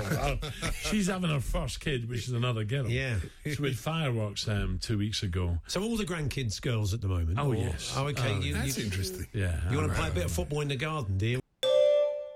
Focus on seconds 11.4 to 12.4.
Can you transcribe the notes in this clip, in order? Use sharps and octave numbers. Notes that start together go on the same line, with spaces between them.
D4 C5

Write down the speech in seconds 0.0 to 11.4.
she's having her first kid, which is another girl. Yeah. So we had fireworks um, two weeks ago. So all the grandkids girls at the moment. Oh, or- yes. Oh, okay. Oh, you, That's you, interesting. Yeah. You want to play a bit of football in the garden, do you?